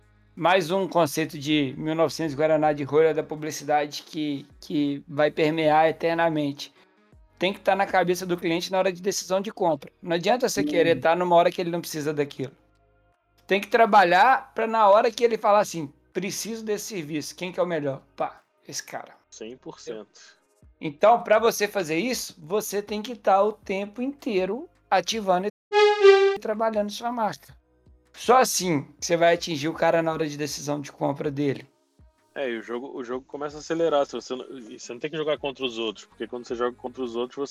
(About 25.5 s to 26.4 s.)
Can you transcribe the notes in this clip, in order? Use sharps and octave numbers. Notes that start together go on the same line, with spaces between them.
G#4
G4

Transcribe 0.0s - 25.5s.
mais um conceito de 1900 Guaraná de rolha da publicidade que, que vai permear eternamente. Tem que estar tá na cabeça do cliente na hora de decisão de compra. Não adianta você querer estar tá numa hora que ele não precisa daquilo. Tem que trabalhar para na hora que ele falar assim, preciso desse serviço, quem que é o melhor? Pá, esse cara. 100%. Então, para você fazer isso, você tem que estar tá o tempo inteiro ativando e